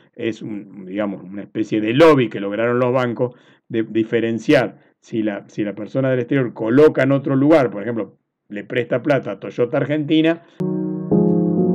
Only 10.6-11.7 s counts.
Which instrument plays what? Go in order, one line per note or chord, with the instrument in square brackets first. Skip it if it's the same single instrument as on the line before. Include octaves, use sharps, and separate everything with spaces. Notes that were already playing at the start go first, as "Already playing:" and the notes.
Already playing: [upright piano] D#3 F#3
F3 G#3
F#3 A#3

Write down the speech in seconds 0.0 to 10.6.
Es, un, digamos, una especie de lobby que lograron los bancos de diferenciar si la, si la persona del exterior coloca en otro lugar, por ejemplo, le presta plata a Toyota Argentina,